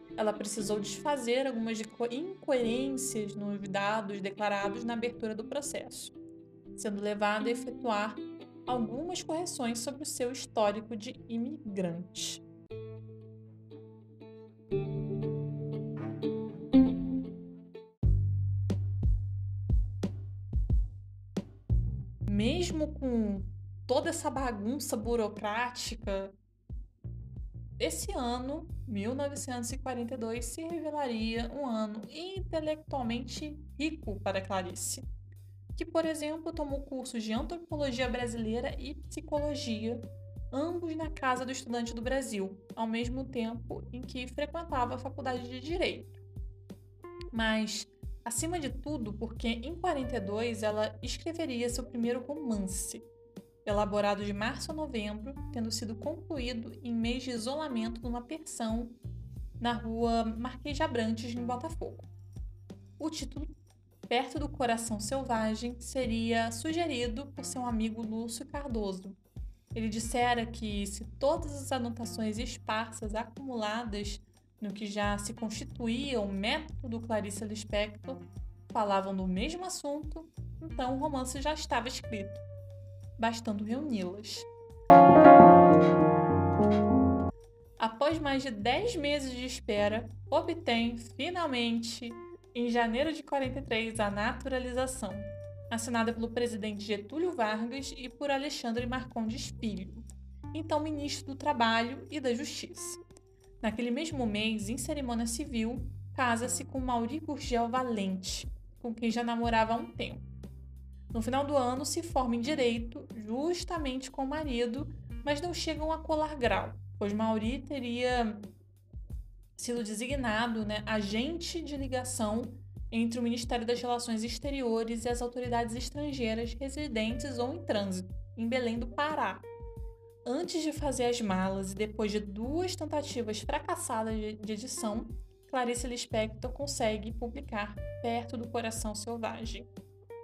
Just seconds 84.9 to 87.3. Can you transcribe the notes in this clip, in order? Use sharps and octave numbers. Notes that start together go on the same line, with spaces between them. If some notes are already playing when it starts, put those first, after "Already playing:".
Already playing: D#3 F3 C#4 F4
F3
D#4
C#4 F4
F3
D#3
D#3
F#2
G#3
F2